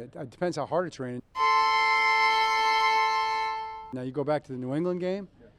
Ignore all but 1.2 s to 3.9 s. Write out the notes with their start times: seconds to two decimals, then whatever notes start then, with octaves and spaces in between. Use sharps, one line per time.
1.37 A4 C6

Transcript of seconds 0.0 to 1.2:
It, it depends how hard it's raining.